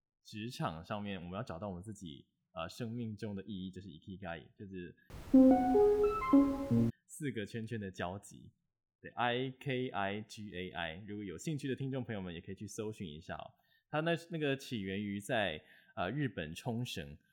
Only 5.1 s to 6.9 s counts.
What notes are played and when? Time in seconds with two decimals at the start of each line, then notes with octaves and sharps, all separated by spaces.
5.34 C4
5.51 F#5
5.74 G#4
6.03 E6
6.21 C6
6.33 C#4
6.70 A#2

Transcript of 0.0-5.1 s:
职场上面，我们要找到我们自己呃生命中的意义，就是 Ikigai，就是